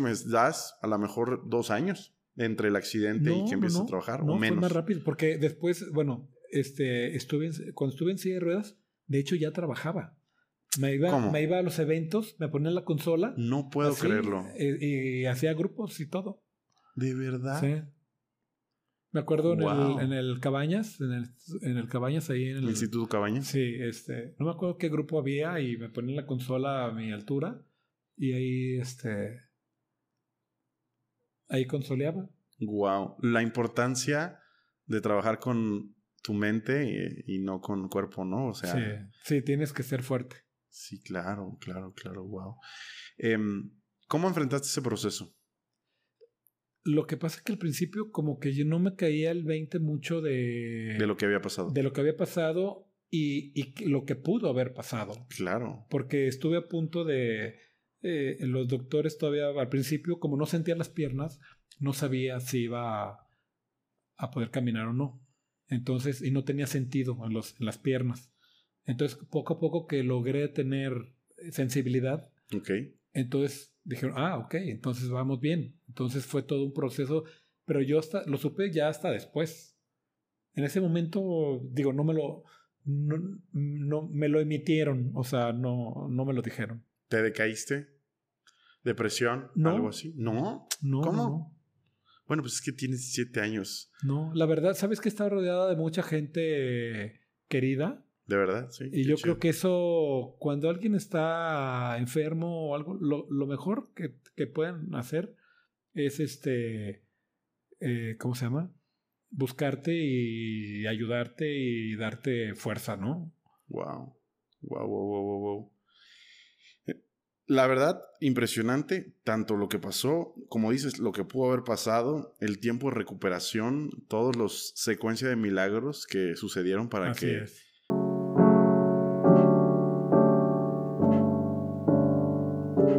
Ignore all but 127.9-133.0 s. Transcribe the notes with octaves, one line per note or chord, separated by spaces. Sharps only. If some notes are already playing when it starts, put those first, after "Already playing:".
Already playing: C#3 F#3 A3
C#3 F#3 A3
D3 F#3 A3 C#4 G4
D3 F#3 A3 C#4 G4
G2 D3 A3 C#4
G2 D3 A3 C#4
C#3 G3 D4 A4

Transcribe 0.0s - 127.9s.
me das, a lo mejor dos años entre el accidente y No, que no, empiezas no. a trabajar, No, o fue menos. más rápido, porque después, bueno, este, estuve en- cuando estuve en silla de ruedas, de hecho ya trabajaba. Me iba, ¿Cómo? me iba a los eventos, me ponía en la consola. No puedo así, creerlo. eh, Y, hacía grupos y todo. ¿De verdad? Sí. Me acuerdo en, Wow. el, en el Cabañas, en el, en el Cabañas ahí en el... Instituto Cabañas. Sí, este, no me acuerdo qué grupo había y me ponía en la consola a mi altura y ahí, este, ahí consoleaba. Wow. La importancia de trabajar con tu mente y, y no con cuerpo, ¿no? O sea, sí, sí, tienes que ser fuerte. sí, claro, claro, claro, wow. Em, ¿Cómo enfrentaste ese proceso? Lo que pasa es que al principio como que yo no me caía el 20 mucho de, De lo que había pasado. de lo que había pasado y, lo que pudo haber pasado. Claro. Porque estuve a punto de... eh, los doctores todavía al principio, como no sentía las piernas, no sabía si iba a, a poder caminar o no. Entonces, y no tenía sentido en, los, en las piernas. Entonces, poco a poco que logré tener sensibilidad, Ok. Entonces dijeron, ah, ok, entonces vamos bien. Entonces fue todo un proceso, pero yo hasta, lo supe ya hasta después. En ese momento, digo, no me lo, no, no me lo emitieron, o sea, no, no me lo dijeron. ¿Te decaíste? ¿Depresión? No. ¿Algo así? ¿No? No, ¿Cómo? no. Bueno, pues es que tienes 17 años. No, la verdad, sabes que está rodeada de mucha gente querida. ¿De verdad? Sí. Y yo creo que eso, cuando alguien está enfermo o algo, lo, lo mejor que, que, pueden hacer es este, eh, ¿cómo se llama? Buscarte y ayudarte y darte fuerza, ¿no? Wow. Wow, wow, wow, wow, wow. La verdad, impresionante, tanto lo que pasó, como dices, lo que pudo haber pasado, el tiempo de recuperación, todos los secuencias de milagros que sucedieron para Así que, es.